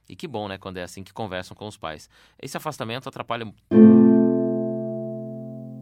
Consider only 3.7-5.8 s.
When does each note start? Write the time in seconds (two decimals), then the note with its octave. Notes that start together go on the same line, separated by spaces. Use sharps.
3.71 C3 A3 C4 F4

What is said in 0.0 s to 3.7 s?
E que bom, né, quando é assim que conversam com os pais. Esse afastamento atrapalha